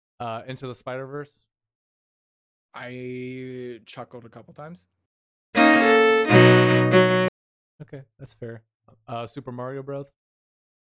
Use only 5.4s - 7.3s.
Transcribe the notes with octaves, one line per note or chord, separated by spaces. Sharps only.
A#3 C#4 D#4
A4
B2 F#3 D#4
F#3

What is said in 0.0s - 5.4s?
Uh, Into the Spider Verse. I chuckled a couple times.